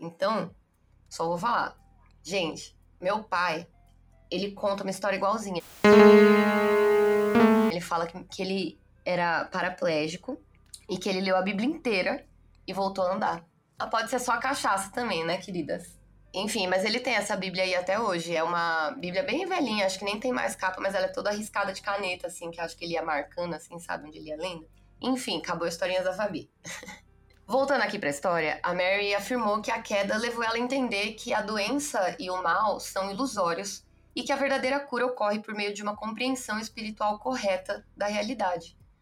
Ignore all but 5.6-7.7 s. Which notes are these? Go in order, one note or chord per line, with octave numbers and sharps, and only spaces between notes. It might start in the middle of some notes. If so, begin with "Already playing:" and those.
G#3
A3
G#3
A#3
A3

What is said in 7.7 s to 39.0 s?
Ele fala que, que ele era paraplégico e que ele leu a Bíblia inteira e voltou a andar. Ah, pode ser só a cachaça também, né, queridas? Enfim, mas ele tem essa Bíblia aí até hoje. É uma Bíblia bem velhinha, acho que nem tem mais capa, mas ela é toda arriscada de caneta, assim, que acho que ele ia marcando, assim, sabe, onde ele ia lendo. Enfim, acabou a historinha da Fabi. Voltando aqui para a história, a Mary afirmou que a queda levou ela a entender que a doença e o mal são ilusórios e que a verdadeira cura ocorre por meio de uma compreensão espiritual correta da realidade.